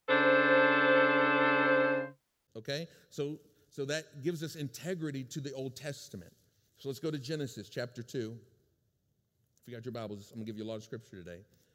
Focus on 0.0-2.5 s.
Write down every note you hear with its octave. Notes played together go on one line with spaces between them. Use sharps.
C#3 D4 A4 C5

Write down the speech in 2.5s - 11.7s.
Okay? So so that gives us integrity to the Old Testament. So let's go to Genesis chapter 2. If you got your Bibles, I'm gonna give you a lot of scripture today.